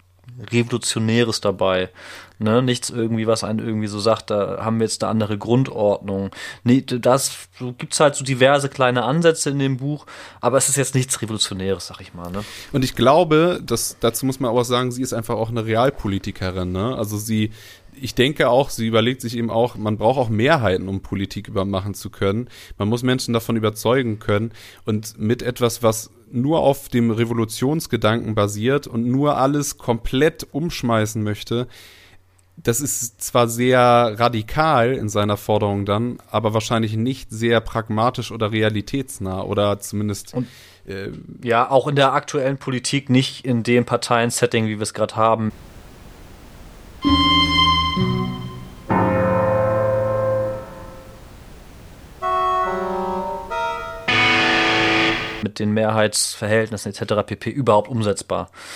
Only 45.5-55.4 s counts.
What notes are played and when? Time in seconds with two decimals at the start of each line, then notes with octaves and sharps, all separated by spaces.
47.05 E2 C#4 D4 C6
47.97 B2 F#3
48.90 G#1 F#2 A2 C5
52.22 F#4 E5
52.65 F#3 G3
53.50 A#4 E5 D#6
54.09 A2 B3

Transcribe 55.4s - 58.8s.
mit den Mehrheitsverhältnissen etc. pp. überhaupt umsetzbar.